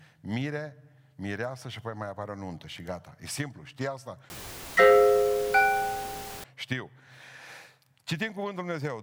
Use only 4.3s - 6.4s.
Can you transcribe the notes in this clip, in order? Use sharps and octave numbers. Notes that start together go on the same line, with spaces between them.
G#4 C5 F5 E6 A#6 B6
G5 F#6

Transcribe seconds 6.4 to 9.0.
Știu. Citim cuvântul Dumnezeu.